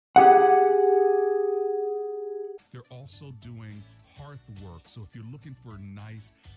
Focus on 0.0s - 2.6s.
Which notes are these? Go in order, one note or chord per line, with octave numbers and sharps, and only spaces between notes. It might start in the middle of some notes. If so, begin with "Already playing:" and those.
G4 G#4 F#5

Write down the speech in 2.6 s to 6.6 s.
they're also doing hearth work. So if you're looking for nice